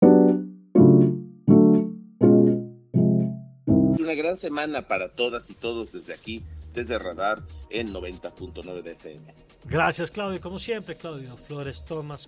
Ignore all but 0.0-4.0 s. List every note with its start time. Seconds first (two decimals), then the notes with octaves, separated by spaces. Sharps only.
0.02 F#3 B3 D4 G4
0.75 C#3 F#3 A3 D4 F4
1.47 D3 F#3 A3 D4
2.21 B2 G#3 C#4 F4 G#4
2.94 C3 F3 G#3
3.67 C2 C3 D#3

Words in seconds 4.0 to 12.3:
y una gran semana para todas y todos desde aquí, desde Radar en 90.9 de FM. Gracias, Claudio. Como siempre, Claudio Flores Tomás,